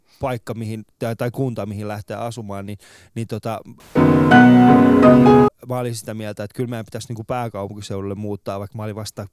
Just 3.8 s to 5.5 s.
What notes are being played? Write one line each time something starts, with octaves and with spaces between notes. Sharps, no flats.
F#1 F#2 D#3 B3
B1 B2 F#3 B3 F#5 F#6
F#1 F#2 C#3 G#3 B3
C#2 B2 B3 D#5 D#6
G#4 G#5